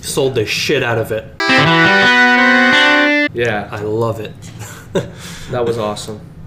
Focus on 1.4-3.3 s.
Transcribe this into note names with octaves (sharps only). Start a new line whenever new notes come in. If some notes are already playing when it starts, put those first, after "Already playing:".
Already playing: E4 G4
C4
D3
E3 F#4 B4 F#5
G3
B3
C4 F#4 C5 F#5
D4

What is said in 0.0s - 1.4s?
Sold the shit out of it.